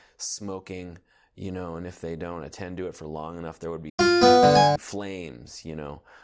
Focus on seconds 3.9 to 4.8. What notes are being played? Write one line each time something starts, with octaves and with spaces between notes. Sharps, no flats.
F4
B3
D3
G#5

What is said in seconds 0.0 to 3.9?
smoking, you know, and if they don't attend to it for long enough, there would be